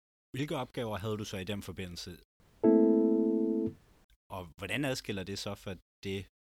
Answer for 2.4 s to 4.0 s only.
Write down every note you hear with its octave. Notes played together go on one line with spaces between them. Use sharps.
A3 A#3 C4 E4 A4